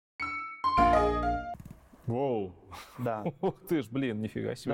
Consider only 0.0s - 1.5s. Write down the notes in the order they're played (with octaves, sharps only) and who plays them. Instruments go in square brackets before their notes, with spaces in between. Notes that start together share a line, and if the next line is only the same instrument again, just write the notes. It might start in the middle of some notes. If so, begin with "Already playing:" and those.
[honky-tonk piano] E6 C#7
C6
[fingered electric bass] A#1 A#3 D4 [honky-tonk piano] F#2 F4 D7
[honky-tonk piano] G#4 D#5
F5